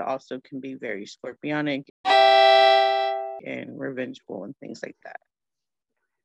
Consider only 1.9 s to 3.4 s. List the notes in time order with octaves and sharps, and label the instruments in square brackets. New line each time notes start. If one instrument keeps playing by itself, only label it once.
[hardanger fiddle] G4 E5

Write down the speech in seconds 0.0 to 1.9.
also can be very scorpionic